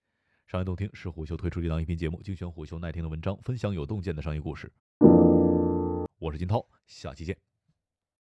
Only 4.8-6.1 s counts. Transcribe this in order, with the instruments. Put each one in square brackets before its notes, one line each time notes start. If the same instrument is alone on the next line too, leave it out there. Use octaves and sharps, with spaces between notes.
[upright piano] F2 E3 A#3 D4